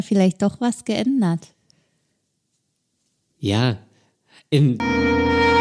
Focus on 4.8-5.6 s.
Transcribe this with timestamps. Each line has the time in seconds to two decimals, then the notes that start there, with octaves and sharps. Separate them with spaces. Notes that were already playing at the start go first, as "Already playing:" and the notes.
Already playing: E1 E2 C3 A#3 A#4
5.28 A#4